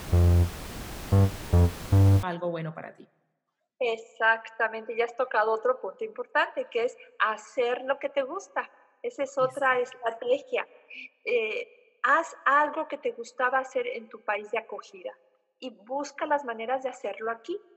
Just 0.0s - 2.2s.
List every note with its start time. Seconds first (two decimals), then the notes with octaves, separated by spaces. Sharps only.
0.12 F2
1.12 G2
1.53 F2
1.92 G2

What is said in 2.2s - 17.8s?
algo bueno para ti. Exactamente, ya has tocado otro punto importante, que es hacer lo que te gusta. Esa es otra estrategia. Eh, haz algo que te gustaba hacer en tu país de acogida y busca las maneras de hacerlo aquí.